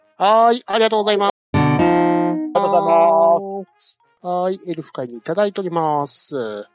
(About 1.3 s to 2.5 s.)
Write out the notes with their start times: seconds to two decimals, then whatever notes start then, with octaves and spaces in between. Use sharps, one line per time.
1.54 B2 D3
1.79 F3 D#4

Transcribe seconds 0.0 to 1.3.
はーい。ありがとうございます。